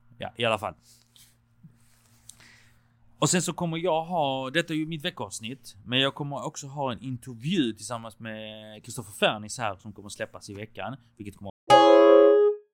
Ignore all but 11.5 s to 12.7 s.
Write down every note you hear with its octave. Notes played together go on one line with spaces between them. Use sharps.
E4 G#4 C5 C#5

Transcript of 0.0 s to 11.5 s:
Ja, i alla fall. Och sen så kommer jag ha, detta är ju mitt veckoavsnitt, men jag kommer också ha en intervju tillsammans med Kristoffer Fernis här som kommer släppas i veckan, vilket kommer